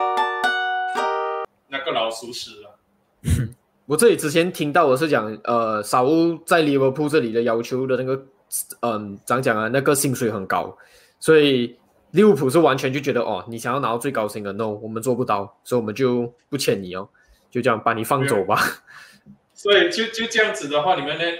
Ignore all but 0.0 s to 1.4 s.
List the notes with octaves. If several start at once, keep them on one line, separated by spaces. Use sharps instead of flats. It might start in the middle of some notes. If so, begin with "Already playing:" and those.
Already playing: F#4 A#4 D5
A5
F#5
G4 A#4 D#5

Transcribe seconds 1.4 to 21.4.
那个老鼠屎了。我这里之前听到我是讲，呃，少在利物浦这里的要求的那个，嗯，怎样讲啊？那个薪水很高，所以 利物浦是完全就觉得，哦，你想要拿到最高薪的，no，我们做不到，所以我们就不签你哦，就这样把你放走吧。所以就就这样子的话，你们呢，